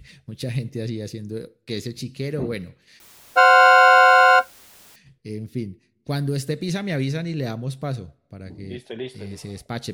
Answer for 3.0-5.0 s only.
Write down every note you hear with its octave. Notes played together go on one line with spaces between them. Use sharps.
C5 F#5 F6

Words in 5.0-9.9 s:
en fin. Cuando esté pisa me avisan y le damos paso para que eh, se despache.